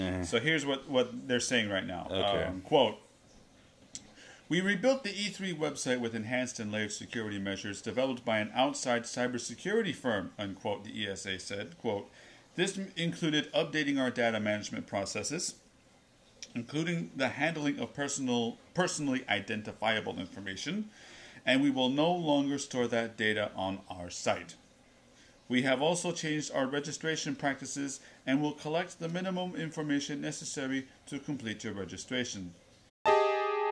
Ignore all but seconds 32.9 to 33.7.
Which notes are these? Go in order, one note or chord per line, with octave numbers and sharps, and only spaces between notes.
G4 G#4 D#5 A5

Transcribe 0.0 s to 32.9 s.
So here's what, what they're saying right now. Okay. Um, quote. We rebuilt the E3 website with enhanced and layered security measures developed by an outside cybersecurity firm, unquote, the ESA said. Quote, this m- included updating our data management processes, including the handling of personal, personally identifiable information, and we will no longer store that data on our site. We have also changed our registration practices and will collect the minimum information necessary to complete your registration.